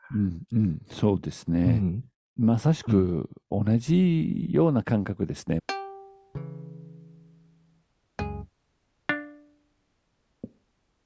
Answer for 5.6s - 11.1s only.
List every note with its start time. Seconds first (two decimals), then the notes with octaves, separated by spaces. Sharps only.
5.69 G4
6.35 C#3 E3
8.19 C#2 F#2 G#3 G#4
9.09 D4 F5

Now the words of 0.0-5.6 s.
うんうんそうですうね。ん。まさしく同じような感覚ですね。